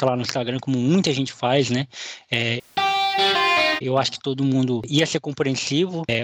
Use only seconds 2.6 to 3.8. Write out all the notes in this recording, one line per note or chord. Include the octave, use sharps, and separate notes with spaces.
G4
G3
F4
D#4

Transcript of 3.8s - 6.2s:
eu acho que todo mundo ia ser compreensivo, é,